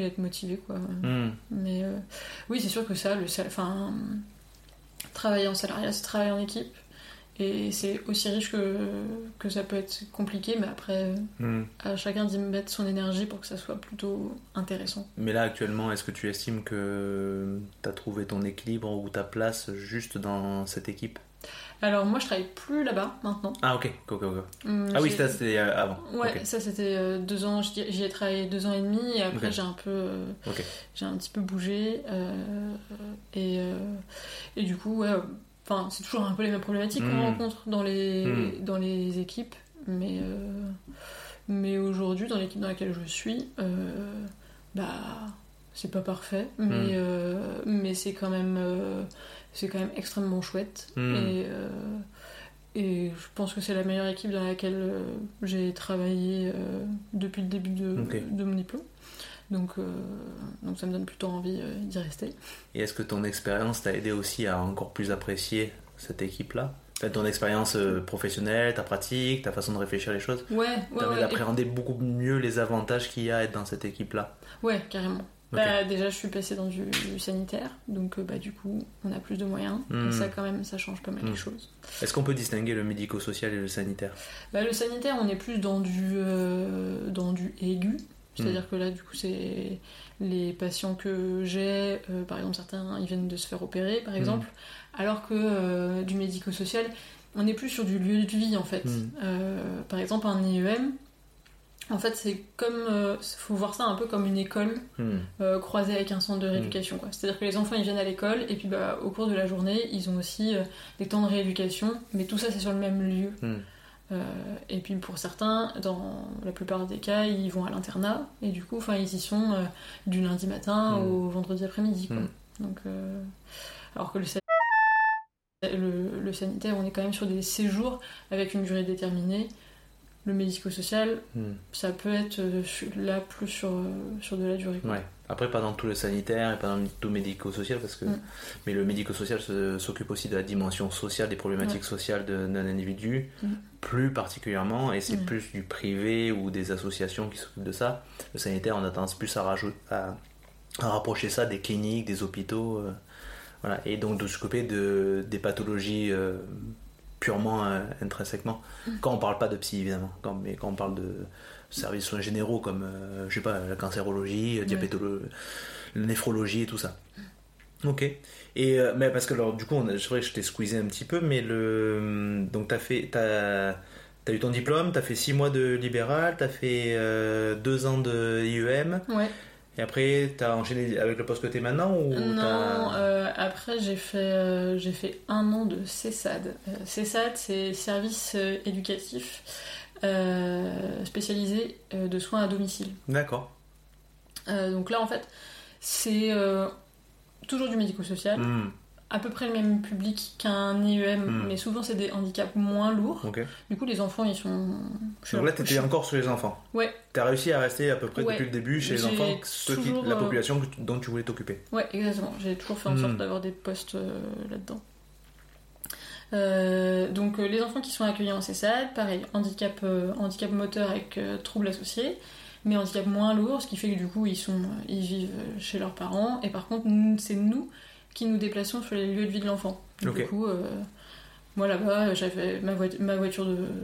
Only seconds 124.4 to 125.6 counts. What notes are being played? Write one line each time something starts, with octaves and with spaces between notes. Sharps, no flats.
E5
A#5
A5